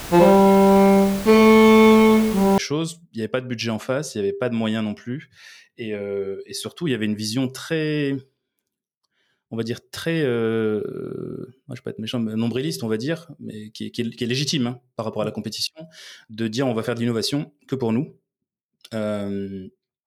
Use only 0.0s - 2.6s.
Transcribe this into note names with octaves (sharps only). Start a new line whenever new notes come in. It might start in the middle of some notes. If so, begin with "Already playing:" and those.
F3
G3
A3
G3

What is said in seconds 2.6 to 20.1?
choses. Il n'y avait pas de budget en face, il n'y avait pas de moyens non plus, et, euh, et, surtout il y avait une vision très, on va dire très, euh, moi je vais pas être méchant, nombriliste, on va dire, mais qui, qui, est, qui est, légitime hein, par rapport à la compétition, de dire on va faire de l'innovation que pour nous. Euh,